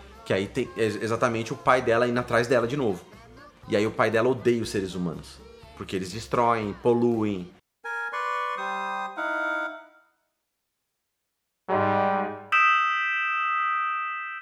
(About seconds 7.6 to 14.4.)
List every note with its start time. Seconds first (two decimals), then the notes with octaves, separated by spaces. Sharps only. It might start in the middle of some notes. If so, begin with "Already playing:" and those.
7.84 A#4 G#5
8.13 B4 D5 C6 C#6
8.57 G3 C5 D#6
9.17 D#4 E4 F5 F#5
11.69 G#2 G3 G#3
12.52 D#6 E6 G6 B6 D7 E7